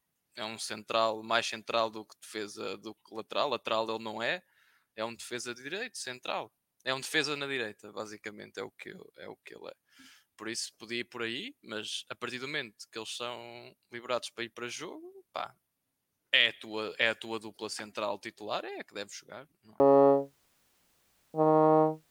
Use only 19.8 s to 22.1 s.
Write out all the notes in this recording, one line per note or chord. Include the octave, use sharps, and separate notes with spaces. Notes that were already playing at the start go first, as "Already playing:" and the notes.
Already playing: C#3
D#3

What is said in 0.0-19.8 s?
É um central mais central do que defesa do que lateral. Lateral ele não é, é um defesa de direito, central. É um defesa na direita, basicamente, é o que, é o que ele é. Por isso podia ir por aí, mas a partir do momento que eles são liberados para ir para jogo, pá, é a tua, é a tua dupla central titular, é a que deve jogar, não